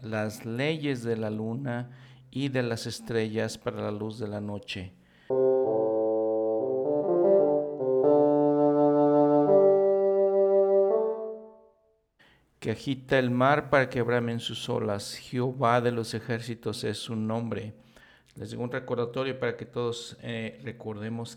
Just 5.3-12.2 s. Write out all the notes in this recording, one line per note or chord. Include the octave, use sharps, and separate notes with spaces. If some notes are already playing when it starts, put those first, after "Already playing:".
Already playing: C3
A2
C3
D3
G3
F3
G3
D3
C3
D3
G3
A3